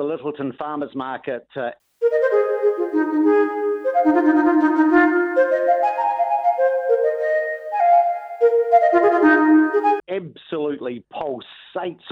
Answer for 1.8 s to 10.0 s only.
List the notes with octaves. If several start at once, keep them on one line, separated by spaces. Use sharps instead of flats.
A#4
D#5
C5
G#4
G#4
F4
D#4
D#4
G#4
C5
F5
D#4
F4
D#4
D#4
F4
D#4
D#4
F4
C5
D#5
F5
G#5
A#5
G#5
F5
G#5
F5
C5
A#4
D#5
D#5
G#5
F5
A#4
F5
D#5
F4
G#4
F4
D#4
G#4
G#5